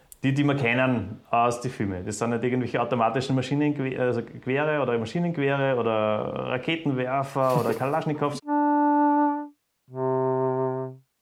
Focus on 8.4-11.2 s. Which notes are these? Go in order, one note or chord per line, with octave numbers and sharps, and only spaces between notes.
D4
C3